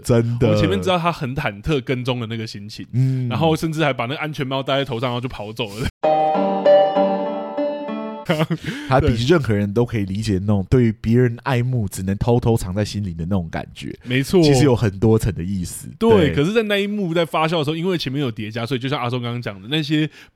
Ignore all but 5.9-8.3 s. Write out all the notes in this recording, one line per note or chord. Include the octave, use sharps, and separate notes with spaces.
D#3 D#5
G3 A#3 D4
D#3 D5
G3 A#3 D4
A3
D4
A3